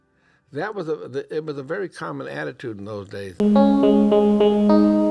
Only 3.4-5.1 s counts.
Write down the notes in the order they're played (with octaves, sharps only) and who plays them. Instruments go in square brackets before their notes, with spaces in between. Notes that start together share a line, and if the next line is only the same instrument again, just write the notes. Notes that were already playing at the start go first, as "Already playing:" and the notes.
Already playing: [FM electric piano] G#3
C#4
G#3
G#3
G#3
D#4